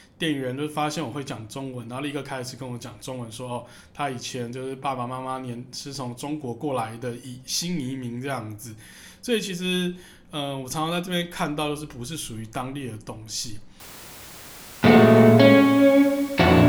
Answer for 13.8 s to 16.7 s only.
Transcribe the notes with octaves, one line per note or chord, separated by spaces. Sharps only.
A#2 G#3 A3 F#4
C#4
F2 A#2 D4 E4 F#4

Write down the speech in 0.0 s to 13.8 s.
店员就发现我会讲中文，然后立刻开始跟我讲中文说，哦，他以前就是爸爸妈妈年是从中国过来的移新移民这样子，所以其实，嗯，我常常在这边看到就是不是属于当地的东西。